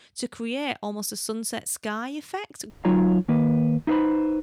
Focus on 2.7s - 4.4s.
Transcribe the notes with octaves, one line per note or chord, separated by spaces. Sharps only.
F#3 D#4 F4 C#5 A#5
D#3 A#3 B4
D#4 E4 A4 B4 C5 B5